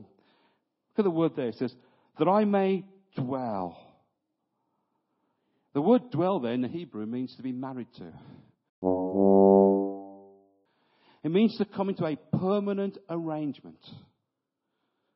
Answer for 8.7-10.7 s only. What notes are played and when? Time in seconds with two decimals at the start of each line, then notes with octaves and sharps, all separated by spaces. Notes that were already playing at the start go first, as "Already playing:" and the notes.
8.84 F#2
9.14 G2